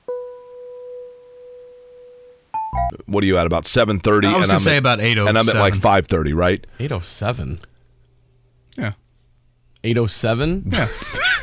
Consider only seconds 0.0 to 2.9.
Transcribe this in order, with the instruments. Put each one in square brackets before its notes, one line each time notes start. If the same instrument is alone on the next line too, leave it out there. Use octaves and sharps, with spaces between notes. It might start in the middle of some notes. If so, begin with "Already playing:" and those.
[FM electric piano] B4
[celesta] A5
[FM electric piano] B1 [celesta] F5 G5 B5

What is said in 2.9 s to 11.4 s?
what are you at about seven thirty? I was gonna say about 8:07. and I'm at like five thirty, right? 807. 807. Yeah,